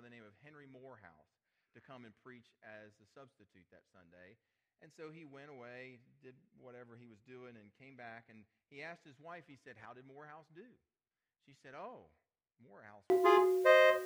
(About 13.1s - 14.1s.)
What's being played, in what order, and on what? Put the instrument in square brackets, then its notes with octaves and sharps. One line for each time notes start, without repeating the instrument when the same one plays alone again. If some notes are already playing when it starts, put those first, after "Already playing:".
Already playing: [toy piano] F#4 F5
[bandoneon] F4 G#4
C5 D#5